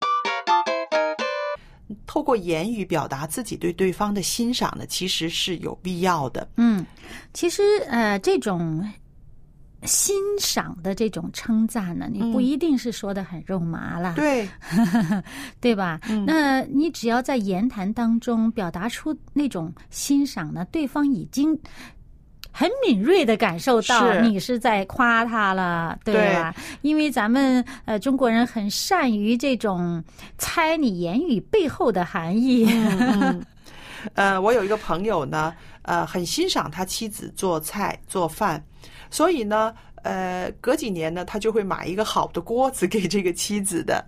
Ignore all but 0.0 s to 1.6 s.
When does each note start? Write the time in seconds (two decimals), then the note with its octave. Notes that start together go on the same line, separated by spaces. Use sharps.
0.02 B4 D6
0.25 A#4 B4 C#5 F5
0.47 F4 A5 D6 D#6
0.66 E4 C5 G#5
0.92 D#4 A#4 G#5
1.19 B4 C5 D5